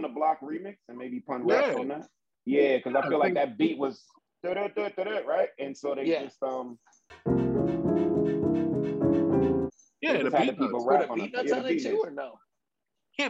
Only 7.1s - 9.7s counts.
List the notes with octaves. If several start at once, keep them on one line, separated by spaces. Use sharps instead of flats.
C2 C3 F3 A#3
E3 G#3 C#4 F4 G#4
G2 F3 G#3 E4
C#3 E3 G#3
G2 E3 A#3 E4
C#3 E3 G#3
G2 E3 G#3 C#4 E4
E2 C#3 G3 C4 G4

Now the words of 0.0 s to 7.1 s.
the Block remix and maybe pun rap Yeah. on that? Yeah, because I feel I like think- that beat was right, and so they Yeah. just um